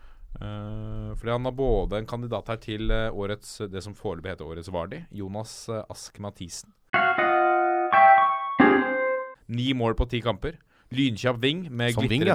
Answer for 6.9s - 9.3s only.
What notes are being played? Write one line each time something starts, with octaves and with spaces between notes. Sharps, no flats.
F#4 F5
F4 D#5 F#5
E5 G5 C#6
C#6
C4 D4 F4 G4 G#4
C5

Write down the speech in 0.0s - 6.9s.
Eh, fordi han har både en kandidat her til eh, årets det som foreløpig heter årets Vardi, Jonas eh, Ask Mathisen.